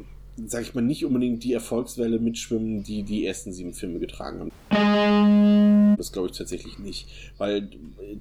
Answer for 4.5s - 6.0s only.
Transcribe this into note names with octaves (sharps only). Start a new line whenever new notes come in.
G#3 D#5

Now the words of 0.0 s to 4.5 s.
sag ich mal, nicht unbedingt die Erfolgswelle mitschwimmen, die die ersten sieben Filme getragen haben.